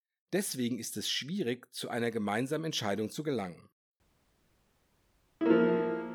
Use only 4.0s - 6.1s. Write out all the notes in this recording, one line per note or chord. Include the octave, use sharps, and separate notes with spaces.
F3 A#3 E4